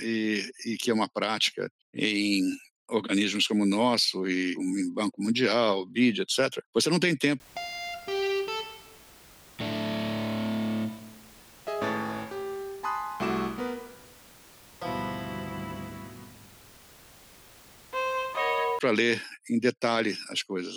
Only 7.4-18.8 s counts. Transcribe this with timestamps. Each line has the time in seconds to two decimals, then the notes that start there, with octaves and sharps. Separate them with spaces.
7.57 F5
8.08 G4
8.48 A4
9.60 A2 A3 D4
11.67 G#4 D#5 E5
11.81 G#1 A2 C#4 B4 A5 A6
12.31 G4
12.83 G#5 A5 B5 C6 D#6 F#6
13.20 C2 A3 E4 F#4 D6 E7
13.58 B3 A#4 B4
14.82 G#1 D2 B2 F3 G3 B3 E4
17.93 C5
18.35 A#4 C#5 D#5 F#5 B5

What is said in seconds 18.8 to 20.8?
para ler em detalhe as coisas.